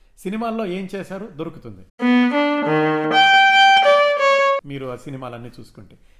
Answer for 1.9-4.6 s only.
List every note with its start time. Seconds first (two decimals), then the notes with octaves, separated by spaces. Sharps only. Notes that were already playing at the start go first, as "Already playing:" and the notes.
2.01 B3
2.34 D4
2.65 D#3
3.13 G5
3.51 G5
3.85 D5
4.19 C#5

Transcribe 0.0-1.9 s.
సినిమాల్లో ఏం చేశారు? దొరుకుతుంది.